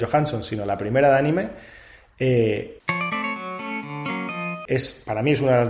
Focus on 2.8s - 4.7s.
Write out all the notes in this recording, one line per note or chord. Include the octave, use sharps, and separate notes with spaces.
F3 C#5
D5
A3 C4 D5
C#5
F#3
A3 C#4
D3
F#3 A#3 C#4
F3 D#5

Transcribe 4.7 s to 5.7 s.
es, para mí es una de las